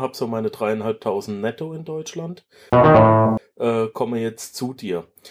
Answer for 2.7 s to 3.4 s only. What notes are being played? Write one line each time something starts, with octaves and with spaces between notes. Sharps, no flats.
B2
D#3
A2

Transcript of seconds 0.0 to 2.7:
habe so meine dreieinhalbtausend netto in Deutschland,